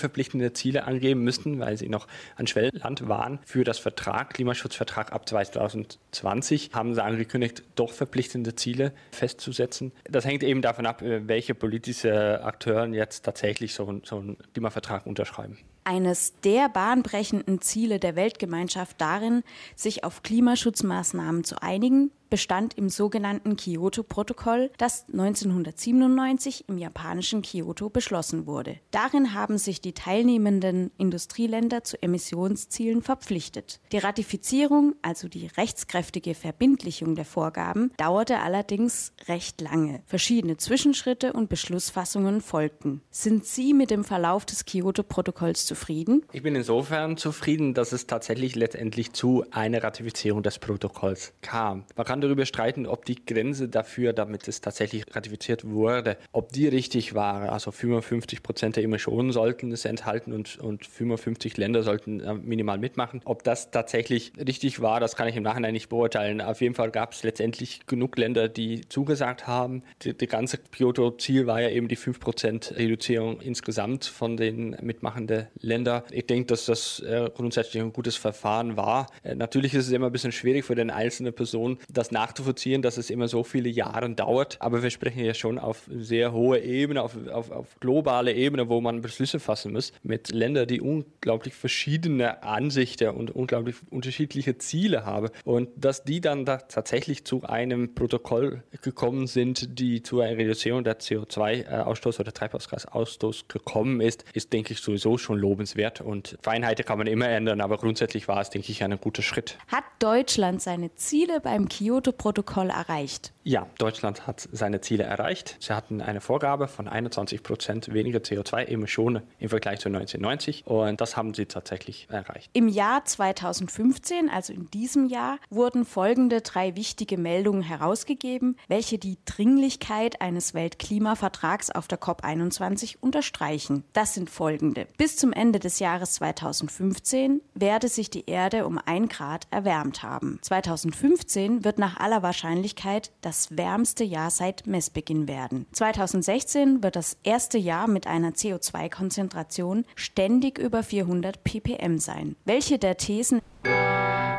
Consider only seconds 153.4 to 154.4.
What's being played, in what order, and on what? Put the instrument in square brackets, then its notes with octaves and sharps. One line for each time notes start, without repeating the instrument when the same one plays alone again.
[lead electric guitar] B1 B2 [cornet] G3 [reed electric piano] G4 B4 G#5 [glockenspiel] G#6 C#7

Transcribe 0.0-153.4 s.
Verpflichtung verpflichtende Ziele angeben müssten, weil sie noch ein Schwellenland waren. Für das Vertrag, Klimaschutzvertrag ab 2020, haben sie angekündigt, doch verpflichtende Ziele festzusetzen. Das hängt eben davon ab, äh, welche politische Akteure jetzt tatsächlich so, so einen Klimavertrag unterschreiben eines der bahnbrechenden Ziele der Weltgemeinschaft darin, sich auf Klimaschutzmaßnahmen zu einigen, bestand im sogenannten Kyoto-Protokoll, das 1997 im japanischen Kyoto beschlossen wurde. Darin haben sich die teilnehmenden Industrieländer zu Emissionszielen verpflichtet. Die Ratifizierung, also die rechtskräftige Verbindlichung der Vorgaben, dauerte allerdings recht lange. Verschiedene Zwischenschritte und Beschlussfassungen folgten. Sind Sie mit dem Verlauf des Kyoto-Protokolls zufrieden? Ich bin insofern zufrieden, dass es tatsächlich letztendlich zu einer Ratifizierung des Protokolls kam. Man kann darüber streiten, ob die Grenze dafür, damit es tatsächlich ratifiziert wurde, ob die richtig war. Also 55 Prozent der Emissionen sollten es enthalten und, und 55 Länder sollten äh, minimal mitmachen. Ob das tatsächlich richtig war, das kann ich im Nachhinein nicht beurteilen. Auf jeden Fall gab es letztendlich genug Länder, die zugesagt haben. Die, die ganze Kyoto-Ziel war ja eben die 5 Prozent Reduzierung insgesamt von den mitmachenden Ländern. Ich denke, dass das äh, grundsätzlich ein gutes Verfahren war. Äh, natürlich ist es immer ein bisschen schwierig für den einzelnen Person, das das nachzuvollziehen, dass es immer so viele Jahre dauert. Aber wir sprechen ja schon auf sehr hohe Ebene, auf, auf, auf globale Ebene, wo man Beschlüsse fassen muss, mit Ländern, die unglaublich verschiedene Ansichten und unglaublich unterschiedliche Ziele haben. Und dass die dann da tatsächlich zu einem Protokoll gekommen sind, die zu einer Reduzierung der CO2-Ausstoß oder Treibhausgasausstoß gekommen ist, ist, denke ich, sowieso schon lobenswert. Und Feinheiten kann man immer ändern, aber grundsätzlich war es, denke ich, ein guter Schritt. Hat Deutschland seine Ziele beim Kyoto Kyoto-Protokoll erreicht? Ja, Deutschland hat seine Ziele erreicht. Sie hatten eine Vorgabe von 21 Prozent weniger CO2-Emissionen im Vergleich zu 1990 und das haben sie tatsächlich erreicht. Im Jahr 2015, also in diesem Jahr, wurden folgende drei wichtige Meldungen herausgegeben, welche die Dringlichkeit eines Weltklimavertrags auf der COP21 unterstreichen. Das sind folgende. Bis zum Ende des Jahres 2015 werde sich die Erde um ein Grad erwärmt haben. 2015 wird nach aller Wahrscheinlichkeit das wärmste Jahr seit Messbeginn werden. 2016 wird das erste Jahr mit einer CO2-Konzentration ständig über 400 ppm sein. Welche der Thesen